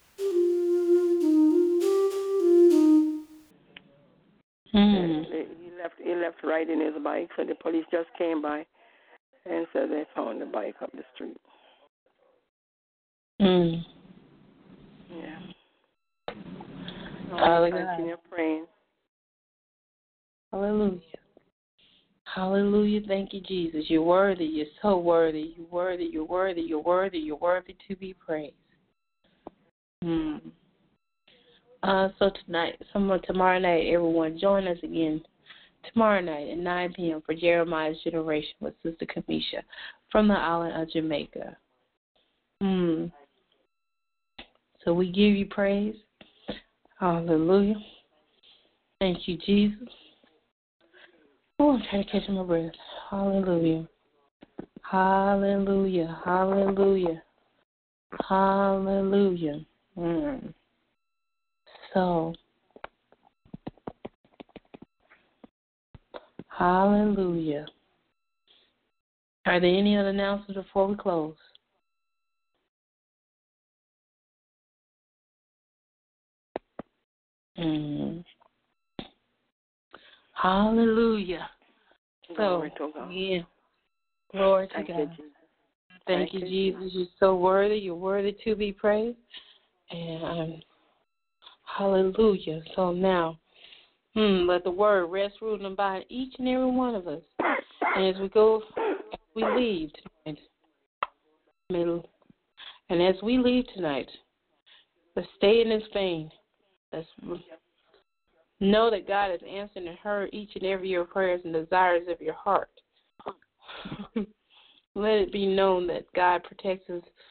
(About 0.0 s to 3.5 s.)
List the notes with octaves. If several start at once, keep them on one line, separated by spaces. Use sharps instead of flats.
G4
F4
D#4
F4
G4
G4
F4
D#4